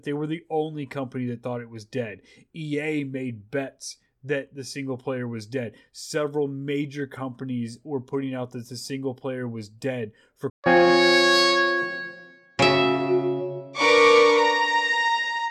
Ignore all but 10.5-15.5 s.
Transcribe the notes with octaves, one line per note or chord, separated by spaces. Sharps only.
F3 C4 C#5 G#5
C#3 F#4 E5
D4 A#4 B4 C#6 D6
A#5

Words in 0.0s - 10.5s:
they were the only company that thought it was dead. EA made bets that the single player was dead. Several major companies were putting out that the single player was dead for